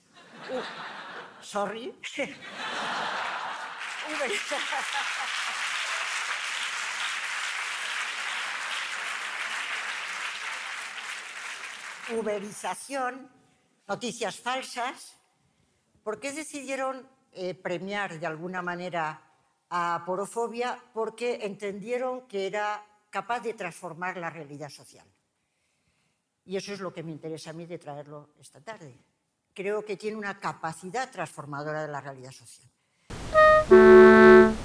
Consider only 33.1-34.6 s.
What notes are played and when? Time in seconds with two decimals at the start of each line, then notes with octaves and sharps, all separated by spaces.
33.35 D#5
33.71 A3 F#4